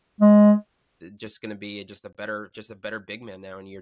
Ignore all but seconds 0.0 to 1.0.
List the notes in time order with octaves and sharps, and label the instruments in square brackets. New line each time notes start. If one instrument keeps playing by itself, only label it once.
[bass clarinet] G#3